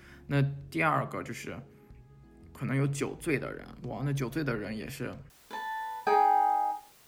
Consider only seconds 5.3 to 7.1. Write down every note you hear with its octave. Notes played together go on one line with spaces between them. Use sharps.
B4 A5
D#4 G#4 G5